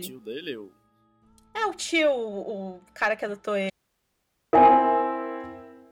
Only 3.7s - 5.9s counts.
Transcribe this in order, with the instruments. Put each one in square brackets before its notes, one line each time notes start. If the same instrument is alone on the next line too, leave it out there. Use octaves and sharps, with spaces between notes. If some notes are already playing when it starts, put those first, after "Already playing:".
[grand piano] C4 E4 [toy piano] A#4 E5 G#5